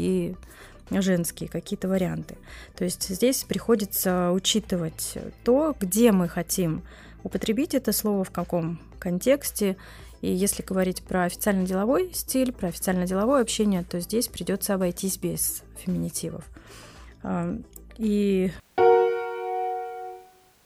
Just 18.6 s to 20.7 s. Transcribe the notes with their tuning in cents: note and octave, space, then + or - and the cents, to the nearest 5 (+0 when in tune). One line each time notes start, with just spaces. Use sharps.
F#4 +0 A#4 +0